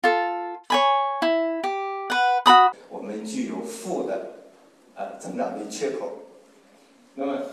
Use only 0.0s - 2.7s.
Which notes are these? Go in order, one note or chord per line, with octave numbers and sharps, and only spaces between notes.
F4 A4
C#5 G#5 B5
E4
G4
B4 F#5
F#4 A4 B5 D#6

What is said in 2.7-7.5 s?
我们具有负的呃增长率缺口。那么